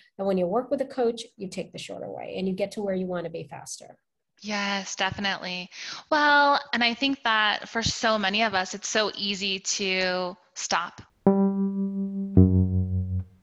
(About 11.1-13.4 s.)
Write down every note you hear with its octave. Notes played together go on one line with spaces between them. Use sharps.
G3
F#2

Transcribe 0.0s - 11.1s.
And when you work with a coach you take the shorter way and you get to where you want to be faster. Yes, definitely. Well, and I think that for so many of us, it's so easy to stop